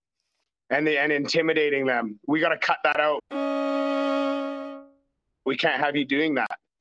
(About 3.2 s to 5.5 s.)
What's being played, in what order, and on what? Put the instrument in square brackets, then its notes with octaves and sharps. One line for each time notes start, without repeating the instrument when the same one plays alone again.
[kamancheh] C#4 D#5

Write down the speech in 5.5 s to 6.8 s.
We can't have you doing that.